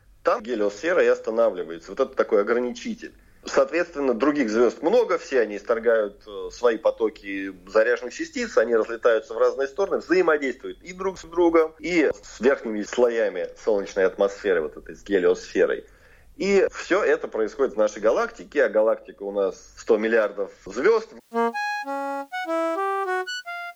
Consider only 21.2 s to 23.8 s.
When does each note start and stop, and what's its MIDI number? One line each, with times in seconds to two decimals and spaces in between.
21.34 21.47 58
21.54 21.82 80
21.86 22.21 61
22.33 22.44 78
22.47 22.75 64
22.76 23.03 67
23.06 23.21 66
23.27 23.39 90
23.47 23.70 77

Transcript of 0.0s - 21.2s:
там гелиосфера и останавливается. Вот это такой ограничитель. Соответственно, других звезд много, все они исторгают э, свои потоки заряженных частиц, они разлетаются в разные стороны, взаимодействуют и друг с другом, и с верхними слоями солнечной атмосферы, вот этой с гелиосферой. И все это происходит в нашей галактике, а галактика у нас 100 миллиардов звезд в